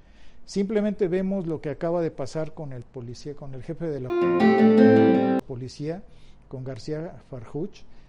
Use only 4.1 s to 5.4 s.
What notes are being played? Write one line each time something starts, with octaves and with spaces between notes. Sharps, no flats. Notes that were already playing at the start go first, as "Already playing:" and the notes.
Already playing: F4
F2
A3 G4
A3 D4
A2 C4
G3
G3